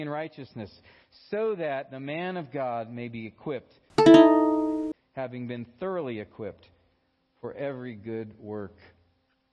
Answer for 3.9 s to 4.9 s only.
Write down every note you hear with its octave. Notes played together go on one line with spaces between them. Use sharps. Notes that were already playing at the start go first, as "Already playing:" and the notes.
A4
E4
D#4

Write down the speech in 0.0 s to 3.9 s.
in righteousness, so that the man of God may be equipped,